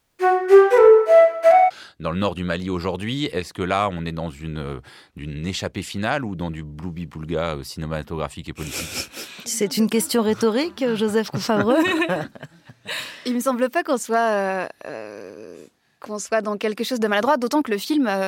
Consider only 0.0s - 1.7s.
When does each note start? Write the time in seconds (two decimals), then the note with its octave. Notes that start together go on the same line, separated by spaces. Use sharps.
0.20 F#4
0.49 G4
0.71 B4
0.78 A4
1.07 E5
1.44 E5
1.51 F#5